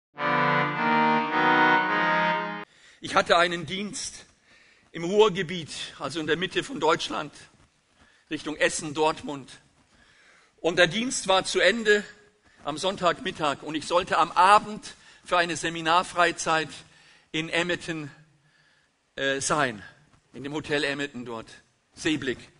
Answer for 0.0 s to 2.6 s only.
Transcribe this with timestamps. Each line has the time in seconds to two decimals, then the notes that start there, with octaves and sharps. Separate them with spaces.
0.16 D3 F3 B3 D4
0.73 D#3 A#3 D4
1.29 D#3 F#3 B3 D#4
1.86 F3 G#3 D#4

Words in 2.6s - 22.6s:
Ich hatte einen Dienst im Ruhrgebiet, also in der Mitte von Deutschland, Richtung Essen, Dortmund. Und der Dienst war zu Ende am Sonntagmittag und ich sollte am Abend für eine Seminarfreizeit in Emmetten äh, sein in dem Hotel Emmelton dort. Seeblick,